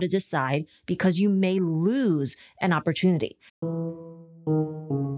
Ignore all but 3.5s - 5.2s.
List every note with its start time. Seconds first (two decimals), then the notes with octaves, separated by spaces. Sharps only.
3.62 E3
4.47 D#3
4.90 C#3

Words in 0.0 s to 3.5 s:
to decide because you may lose an opportunity.